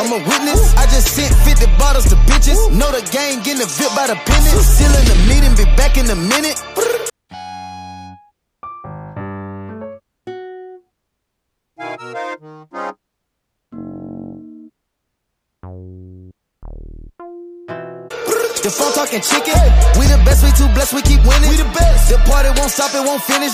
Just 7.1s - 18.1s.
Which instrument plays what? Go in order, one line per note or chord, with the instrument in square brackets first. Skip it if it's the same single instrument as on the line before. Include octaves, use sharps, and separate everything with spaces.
[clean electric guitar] F#2 F#5 [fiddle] G#5
[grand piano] D6
G#1
G2
A3
C#5
[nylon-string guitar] F#4
[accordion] B2 D#3 E4 F5 G#5
B2 A#4 E6
D#4 F4 A#4 C5 F5
D#3
G3 C4 C#4 D#4 F4 G#4
[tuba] F#1 [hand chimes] A#3 D#4
[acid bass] F#2
D#1
F4
[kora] B2 E3 C4